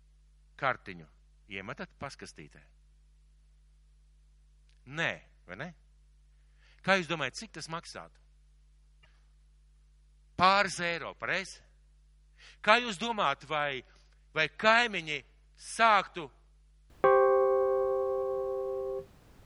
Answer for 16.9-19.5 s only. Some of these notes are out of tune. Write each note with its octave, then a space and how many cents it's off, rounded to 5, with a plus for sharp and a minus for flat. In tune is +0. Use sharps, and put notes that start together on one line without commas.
G4 +0 C5 +0 C#6 +0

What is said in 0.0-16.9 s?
kartiņu iemetat paskastītē? Nē, vai ne? Kā jūs domājat, cik tas maksātu? Pāris eiro, pareizi? Kā jūs domājat, vai, vai kaimiņi sāktu